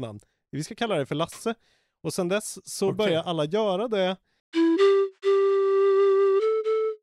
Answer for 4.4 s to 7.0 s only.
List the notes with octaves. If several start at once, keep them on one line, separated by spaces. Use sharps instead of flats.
E4
G4
G4
A4
A4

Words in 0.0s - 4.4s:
namn. Vi ska kalla dig för Lasse. Och sen dess så Okej. börjar alla göra det.